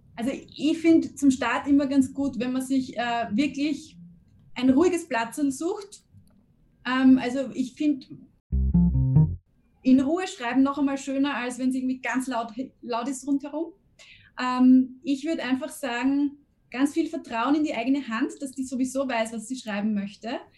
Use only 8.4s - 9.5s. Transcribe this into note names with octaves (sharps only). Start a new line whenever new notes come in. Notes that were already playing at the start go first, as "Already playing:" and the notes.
C2
C2 F3
C3
F1 D#3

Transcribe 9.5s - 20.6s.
in Ruhe schreiben noch einmal schöner, als wenn es irgendwie ganz laut, laut ist rundherum. Ähm, ich würde einfach sagen, ganz viel Vertrauen in die eigene Hand, dass die sowieso weiß, was sie schreiben möchte